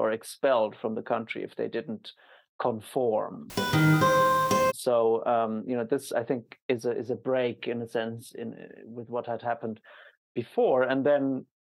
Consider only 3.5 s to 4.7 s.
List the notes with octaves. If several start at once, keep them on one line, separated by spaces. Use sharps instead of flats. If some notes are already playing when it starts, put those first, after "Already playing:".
B4
D#3
C5
C5